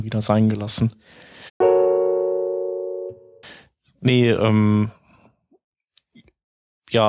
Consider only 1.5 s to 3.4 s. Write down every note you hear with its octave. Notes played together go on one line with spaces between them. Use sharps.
F#4 A4 A#4 C#5